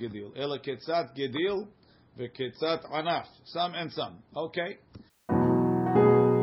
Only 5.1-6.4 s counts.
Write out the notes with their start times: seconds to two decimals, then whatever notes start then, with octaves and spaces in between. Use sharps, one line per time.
5.29 E2 B2 F#3 B3 F#4
5.86 F#4
5.95 B2 F#3 B3 G#4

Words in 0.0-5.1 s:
gedil. Ela ketzat gedil veketzat anaf. Some and some. Okay.